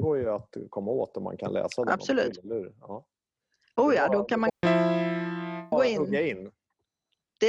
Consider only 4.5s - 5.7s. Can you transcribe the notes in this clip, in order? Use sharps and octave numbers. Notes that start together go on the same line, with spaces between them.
F3 E4 E5